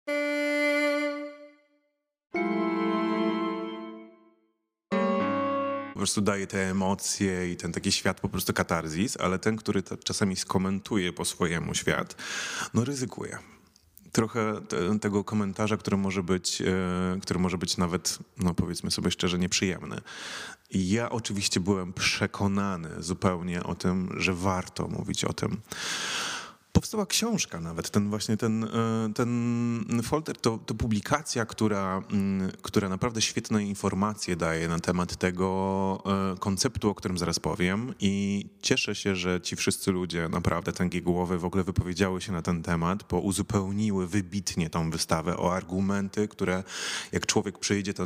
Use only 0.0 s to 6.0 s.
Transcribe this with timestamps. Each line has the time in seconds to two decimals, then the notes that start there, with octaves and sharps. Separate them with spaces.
0.08 D4
2.34 F#3 G#3 A3 E4 F4 G4 C6 C#7
4.92 G3 A3 A#3 C#5
5.20 G#2 C#4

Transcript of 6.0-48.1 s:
prostu daje te emocje i ten taki świat po prostu katarzis, ale ten, który czasami skomentuje po swojemu świat, no ryzykuje trochę te, tego komentarza, który może być, e, który może być nawet, no powiedzmy sobie szczerze, nieprzyjemny. I ja oczywiście byłem przekonany zupełnie o tym, że warto mówić o tym powstała książka nawet, ten właśnie ten, e, ten folder to, to publikacja, która, mm, która naprawdę świetne informacje daje na temat tego e, konceptu, o którym zaraz powiem. I cieszę się, że ci wszyscy ludzie, naprawdę tęgie głowy w ogóle wypowiedziały się na ten temat, bo uzupełniły wybitnie tą wystawę o argumenty, które jak człowiek przyjdzie, to